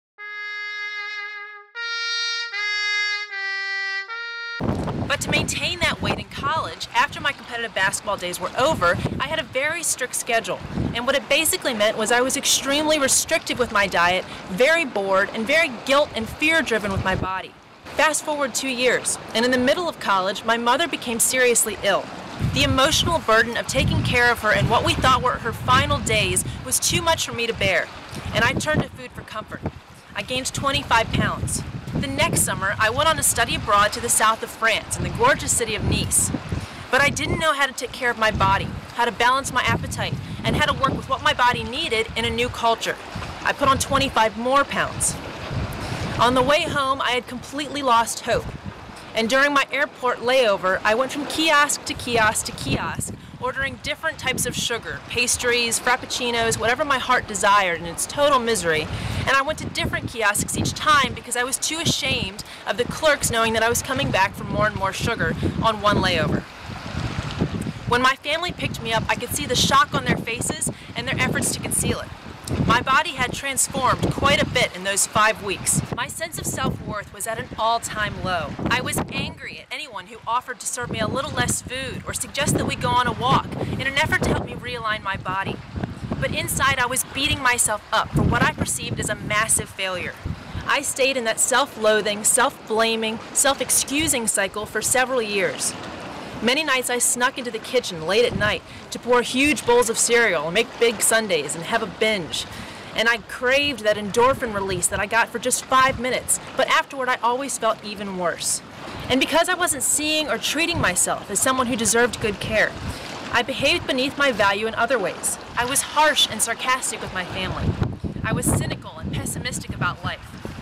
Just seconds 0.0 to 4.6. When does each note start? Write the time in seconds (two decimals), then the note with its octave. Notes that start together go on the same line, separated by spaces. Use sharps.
0.20 G#4
1.76 A#4
2.53 G#4
3.32 G4
4.09 A#4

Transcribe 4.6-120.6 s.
But to maintain that weight in college, after my competitive basketball days were over, I had a very strict schedule. And what it basically meant was I was extremely restrictive with my diet, very bored, and very guilt and fear driven with my body. Fast forward two years, and in the middle of college, my mother became seriously ill. The emotional burden of taking care of her in what we thought were her final days was too much for me to bear, and I turned to food for comfort. I gained 25 pounds. The next summer, I went on a study abroad to the south of France in the gorgeous city of Nice. But I didn't know how to take care of my body, how to balance my appetite, and how to work with what my body needed in a new culture. I put on 25 more pounds. On the way home, I had completely lost hope. And during my airport layover, I went from kiosk to kiosk to kiosk, ordering different types of sugar, pastries, frappuccinos, whatever my heart desired in its total misery. And I went to different kiosks each time because I was too ashamed of the clerks knowing that I was coming back for more and more sugar on one layover. When my family picked me up, I could see the shock on their faces and their efforts to conceal it. My body had transformed quite a bit in those five weeks. My sense of self-worth was at an all-time low. I was angry at anyone who offered to serve me a little less food or suggest that we go on a walk in an effort to help me realign my body. But inside I was beating myself up for what I perceived as a massive failure. I stayed in that self-loathing, self-blaming, self-excusing cycle for several years. Many nights I snuck into the kitchen late at night to pour huge bowls of cereal and make big sundaes and have a binge. And I craved that endorphin release that I got for just five minutes, but afterward I always felt even worse. And because I wasn't seeing or treating myself as someone who deserved good care, I behaved beneath my value in other ways. I was harsh and sarcastic with my family. I was cynical and pessimistic about life.